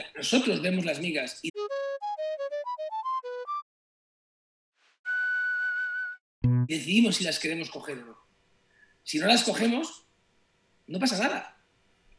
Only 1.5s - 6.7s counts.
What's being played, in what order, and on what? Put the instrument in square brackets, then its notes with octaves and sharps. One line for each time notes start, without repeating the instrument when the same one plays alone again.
[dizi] G#4
C#5
G#5
D#5
C#5
D5
B5
D#5
A5
C6
B4
D6
[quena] F#6
[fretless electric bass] B2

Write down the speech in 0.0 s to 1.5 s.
que nosotros vemos las migas y